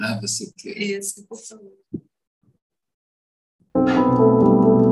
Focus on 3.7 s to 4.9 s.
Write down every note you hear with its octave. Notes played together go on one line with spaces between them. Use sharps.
B1 C4
B3
B2
A3
B1 G3
A3
B2